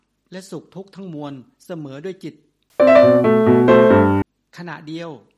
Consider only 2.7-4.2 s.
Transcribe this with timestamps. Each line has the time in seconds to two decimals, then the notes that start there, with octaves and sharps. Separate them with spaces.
2.80 C4 D5
2.87 E5
2.95 D5
3.02 B2
3.24 A3
3.46 B2
3.68 A3 C5
3.90 G2